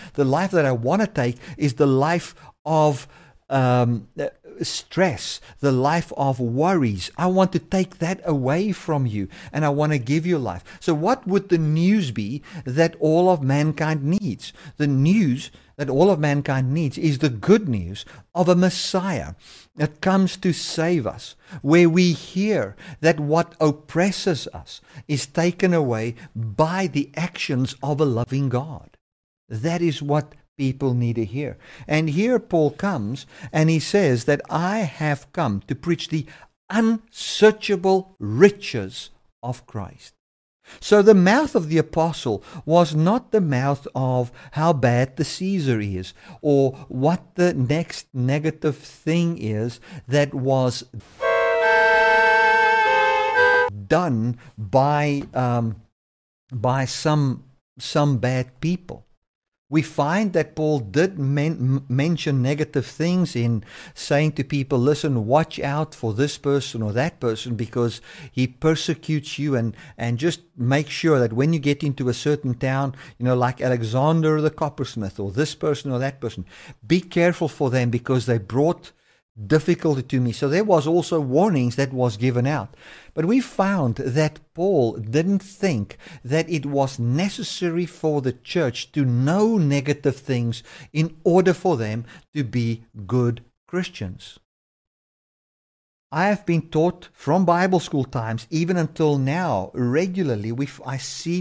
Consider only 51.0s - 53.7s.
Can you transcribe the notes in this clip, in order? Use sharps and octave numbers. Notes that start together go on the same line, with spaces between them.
A#4 C5 C#5 E5
A4 G6
G#4 C5
G#4 B4 G6